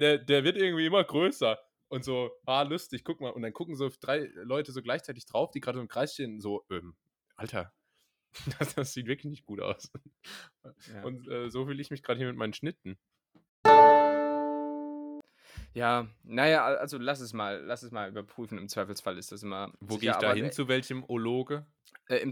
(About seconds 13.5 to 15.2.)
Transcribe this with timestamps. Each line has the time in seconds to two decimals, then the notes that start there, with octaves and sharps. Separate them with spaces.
13.65 D4 A4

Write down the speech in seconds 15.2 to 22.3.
Ja, naja, also lass es mal, lass es mal überprüfen. Im Zweifelsfall ist das immer. Wo gehe ich da hin? Zu welchem Ologe? Äh, Im